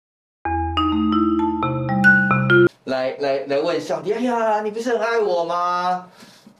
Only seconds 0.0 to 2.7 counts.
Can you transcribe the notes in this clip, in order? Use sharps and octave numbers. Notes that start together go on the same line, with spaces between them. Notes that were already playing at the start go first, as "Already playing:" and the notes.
E2
D#4
A3
E4
A5
C3
G3
F#6
C3
F4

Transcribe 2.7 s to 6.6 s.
来来来问上帝，哎呀，你不是很爱我吗？